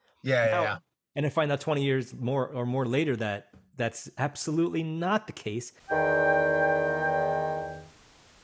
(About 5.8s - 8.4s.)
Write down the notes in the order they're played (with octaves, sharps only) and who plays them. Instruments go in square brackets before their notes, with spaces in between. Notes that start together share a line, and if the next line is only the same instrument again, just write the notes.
[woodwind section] E2 D#3 G5